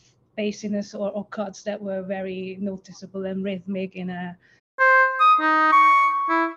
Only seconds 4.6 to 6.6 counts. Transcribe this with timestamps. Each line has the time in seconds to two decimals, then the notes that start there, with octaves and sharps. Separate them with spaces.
4.80 C5
5.20 D#6
5.41 D#4
5.72 C#6
6.29 E4